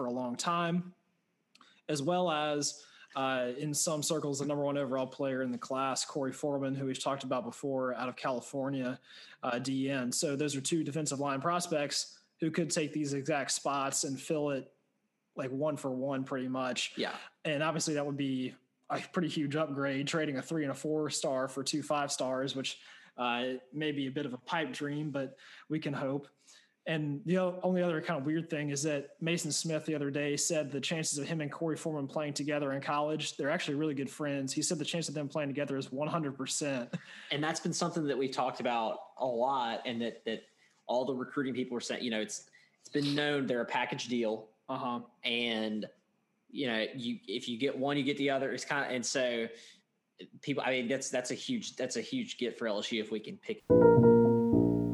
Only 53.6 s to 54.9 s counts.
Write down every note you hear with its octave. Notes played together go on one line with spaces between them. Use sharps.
A#1 B4
A#4
A#2
A#4
A#3
A#1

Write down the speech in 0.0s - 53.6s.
a long time, as well as uh, in some circles the number one overall player in the class, Korey Foreman, who we've talked about before, out of California, uh, DN. So those are two defensive line prospects who could take these exact spots and fill it like one for one, pretty much. Yeah, and obviously that would be a pretty huge upgrade, trading a three and a four star for two five stars, which uh, may be a bit of a pipe dream, but we can hope. And the only other kind of weird thing is that Mason Smith the other day said the chances of him and Korey Foreman playing together in college, they're actually really good friends. He said the chance of them playing together is 100%. And that's been something that we've talked about a lot and that, that all the recruiting people are saying, you know, it's, it's been known they're a package deal. Uh-huh. And you know, you if you get one, you get the other. It's kind of and so people. I mean, that's that's a huge that's a huge get for LSU if we can pick